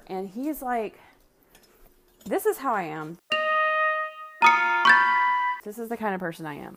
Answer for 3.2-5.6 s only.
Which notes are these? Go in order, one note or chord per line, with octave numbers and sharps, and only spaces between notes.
D#5 F7
F4 A#5 D#6 C#7
B5 C#6 G6 A6